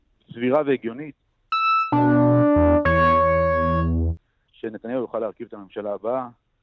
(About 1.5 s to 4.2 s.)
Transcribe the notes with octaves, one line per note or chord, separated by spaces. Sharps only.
E6
B2 D4
E2
E2 C#5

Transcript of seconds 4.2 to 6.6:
שנתניהו יוכל להרכיב את הממשלה הבאה